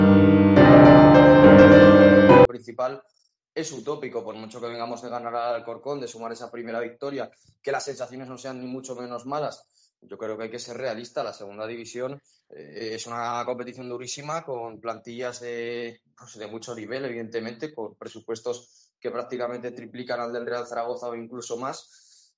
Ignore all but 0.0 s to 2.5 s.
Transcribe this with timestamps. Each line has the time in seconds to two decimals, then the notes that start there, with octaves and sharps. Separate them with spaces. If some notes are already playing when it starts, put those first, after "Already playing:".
Already playing: G2 D#3
0.56 D2 C3 F3 D5
0.65 D#5
0.72 D5
0.85 D5
1.14 C5
1.43 G2 D#3 C5
1.51 D5
1.58 C5
1.71 D5
2.00 C5
2.29 C3 F3 B4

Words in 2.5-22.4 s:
principal es utópico, por mucho que vengamos de ganar al Corcón, de sumar esa primera victoria, que las sensaciones no sean ni mucho menos malas yo creo que hay que ser realista. La segunda división eh, es una competición durísima con plantillas de, pues, de mucho nivel, evidentemente, con presupuestos que prácticamente triplican al del Real Zaragoza o incluso más.